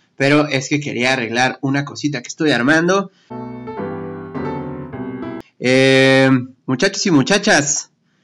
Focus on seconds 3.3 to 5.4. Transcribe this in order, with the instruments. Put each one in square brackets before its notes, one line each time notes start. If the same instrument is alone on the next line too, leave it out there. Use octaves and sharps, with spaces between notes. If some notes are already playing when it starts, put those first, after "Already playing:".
Already playing: [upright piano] B1 B2 A3 A4
A4
A1 G2 E3 B3 G4
F#1 E2 D3 F#3 C4 G4
A4
C2 B2 G3
E4